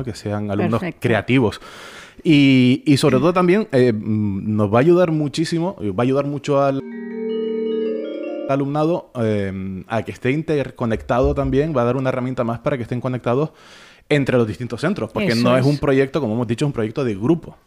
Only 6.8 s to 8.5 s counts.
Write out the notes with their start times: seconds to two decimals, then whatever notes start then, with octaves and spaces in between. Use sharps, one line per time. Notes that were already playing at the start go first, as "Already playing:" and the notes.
Already playing: A#3 G4
6.92 G3 G#4
7.11 A#3 A4
7.29 D#4 A#4
7.44 A#3 B4
7.57 A4
7.66 D#4
7.72 G#4
7.81 C5
7.86 D4 C#5
8.00 F4 D5
8.14 D5
8.23 D4 F5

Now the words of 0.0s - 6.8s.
que sean alumnos creativos. Y, sobre todo también eh, nos va a ayudar muchísimo, va a ayudar mucho al